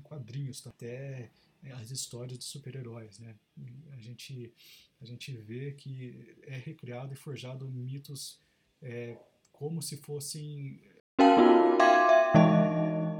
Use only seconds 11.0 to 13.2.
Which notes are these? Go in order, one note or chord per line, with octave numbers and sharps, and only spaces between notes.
C#4 F#4 A#4 F5 G5 A5
B3 D#4 F4 F#4
E5 F5 G5 C6 D6 G#6
E5
E3 G#3 D#4 D#5